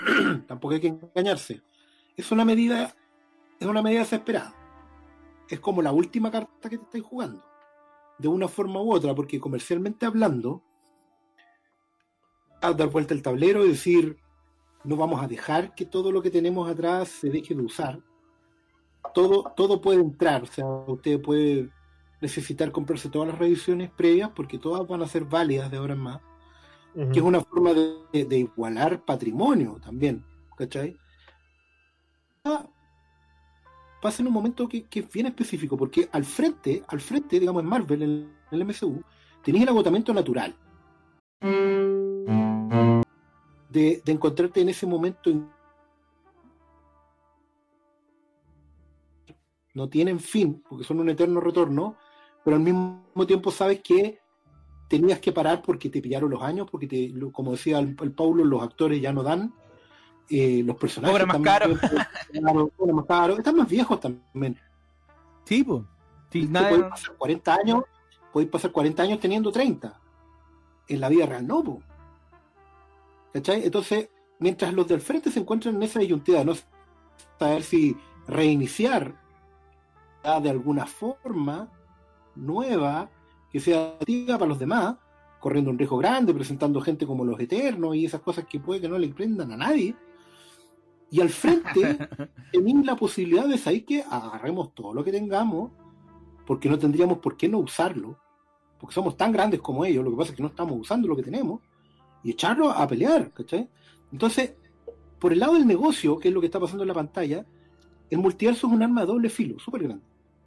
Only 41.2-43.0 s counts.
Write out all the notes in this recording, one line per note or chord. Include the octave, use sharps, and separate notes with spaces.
G3
A2
A#2